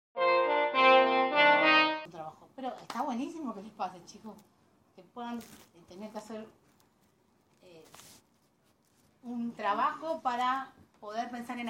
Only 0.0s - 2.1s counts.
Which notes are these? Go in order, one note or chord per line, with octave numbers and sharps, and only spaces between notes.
A#2 F3 A#3 C5
D4
C3 F3 A#3 C4
C4
C3 D#3 G3 D4
D#4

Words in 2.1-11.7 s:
un trabajo. Pero está buenísimo que les pase, chicos, que puedan eh, tener que hacer eh, un trabajo para poder pensar en